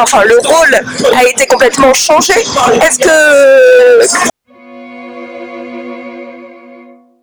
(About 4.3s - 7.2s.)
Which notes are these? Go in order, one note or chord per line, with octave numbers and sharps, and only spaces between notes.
B3 F4 C#5